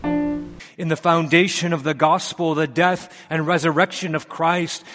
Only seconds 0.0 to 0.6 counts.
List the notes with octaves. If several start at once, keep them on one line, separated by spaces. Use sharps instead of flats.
F3 D4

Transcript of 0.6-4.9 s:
in the foundation of the gospel, the death and resurrection of Christ.